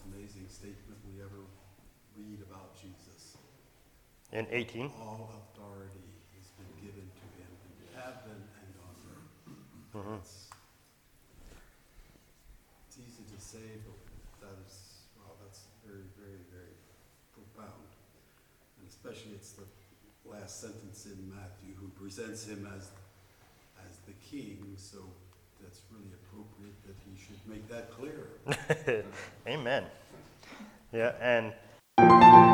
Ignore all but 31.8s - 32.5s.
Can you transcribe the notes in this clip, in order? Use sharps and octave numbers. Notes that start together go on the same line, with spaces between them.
A#2 F3 G5
C6
A5
A#2 F3 G5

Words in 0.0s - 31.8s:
amazing statement we ever read about Jesus. In 18. All authority has been given to him in heaven and on earth. Mhm. It's easy to say, but that is, well, that's very, very, very profound. And especially it's the last sentence in Matthew, who presents him as, as the king, so that's really appropriate that he should make that clear. Amen. Yeah, and